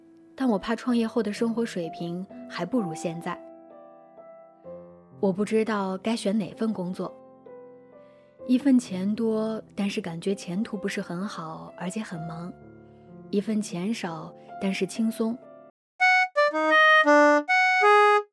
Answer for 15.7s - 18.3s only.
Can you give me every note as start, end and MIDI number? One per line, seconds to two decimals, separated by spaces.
16.01 16.23 78
16.37 16.47 74
16.53 16.70 63
16.70 17.01 75
17.05 17.37 62
17.49 17.82 78
17.82 18.17 68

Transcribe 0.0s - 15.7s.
但我怕创业后的生活水平还不如现在。我不知道该选哪份工作。一份钱多，但是感觉前途不是很好，而且很忙；一份钱少，但是轻松，